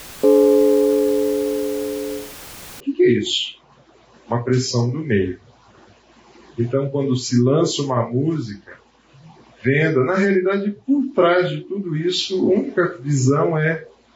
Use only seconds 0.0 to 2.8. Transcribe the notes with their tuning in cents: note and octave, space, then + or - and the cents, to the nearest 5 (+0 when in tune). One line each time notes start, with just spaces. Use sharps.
D4 -25 G#4 +40 C5 +0